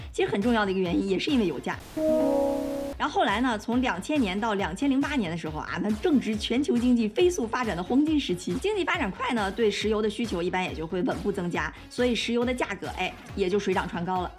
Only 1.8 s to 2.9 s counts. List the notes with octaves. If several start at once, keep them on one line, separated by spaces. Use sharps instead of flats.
D#4
B3
C#4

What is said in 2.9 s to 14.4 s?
然后后来呢，从两千年到两千零八年的时候啊，那正值全球经济飞速发展的黄金时期，经济发展快呢，对石油的需求一般也就会稳步增加，所以石油的价格哎也就水涨船高了。